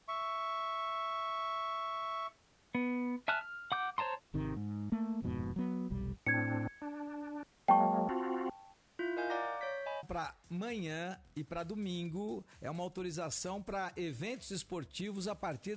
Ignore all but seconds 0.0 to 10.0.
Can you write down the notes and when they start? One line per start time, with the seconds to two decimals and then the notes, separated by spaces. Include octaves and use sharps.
0.08 E5 C#6
2.75 B3
3.28 E5 G#5 A5 F6 F#6
3.41 F6
3.72 F#5 D6 G6
3.98 C5 C#5 A5 A#5 C6
4.34 G#1 C3 D#3
4.56 G#2
4.92 A3 A#3
5.22 D#1 F2 G#2 B2
5.56 F#3 B3
5.90 F1 B1 G3
6.26 A2 C4 D4 G#6 C#7
6.82 D4
7.68 F#3 G#3 A#3 G5 A5 C#6
8.09 C4 F4 F#4
8.99 E4 F4 G6
9.16 A#4 D#5 F5 G#5 G6
9.30 D5 F5 F#5 A#5 D6 A#6
9.61 C#5 G6 B6
9.86 D#5 G#5 B5